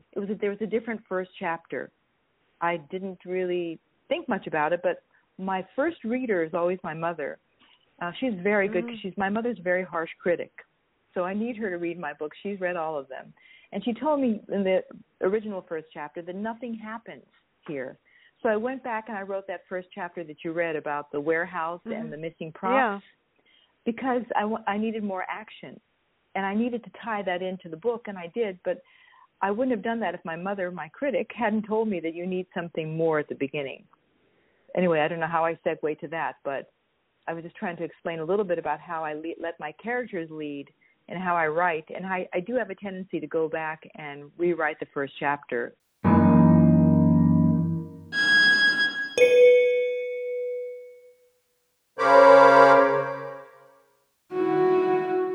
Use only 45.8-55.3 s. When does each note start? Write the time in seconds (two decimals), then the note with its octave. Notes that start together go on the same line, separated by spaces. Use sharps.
46.05 F#2 E3 A#3 D4 D#4
48.14 G#6
49.18 B4 C#7
51.99 C#3 A#4 C5 C#5 B5 D6
54.33 E4 F#4